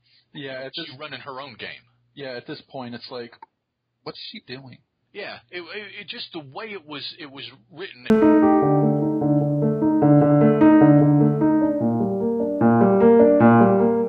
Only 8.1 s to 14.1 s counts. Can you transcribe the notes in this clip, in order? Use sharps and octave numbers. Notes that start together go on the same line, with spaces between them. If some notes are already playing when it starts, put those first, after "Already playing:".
Already playing: A3
D#4
G4
D3
A3
D#4
D3
D3
A3
D#4
D3
D3
A3
D#4
D3
D3
A3
D#4
D4
A#2
G3
A#3
D4
A#2
G3
A#3
D4
A#2
G3
A#3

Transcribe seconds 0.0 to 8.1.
Yeah, at this running her own game? yeah at this point, it's like, what's she doing? Yeah, it, it, it just the way it was it was written.